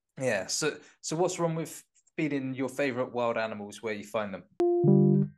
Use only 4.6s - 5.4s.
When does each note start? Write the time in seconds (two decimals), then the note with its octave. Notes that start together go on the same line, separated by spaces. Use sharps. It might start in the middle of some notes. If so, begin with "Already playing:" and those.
Already playing: F4
4.84 D3 G3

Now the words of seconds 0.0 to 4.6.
yeah. So, so what's wrong with feeding your favorite wild animals where you find them?